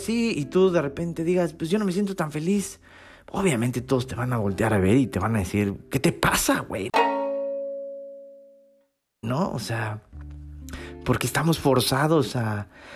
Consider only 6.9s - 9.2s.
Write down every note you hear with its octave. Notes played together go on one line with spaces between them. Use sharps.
A3 C#4 A#5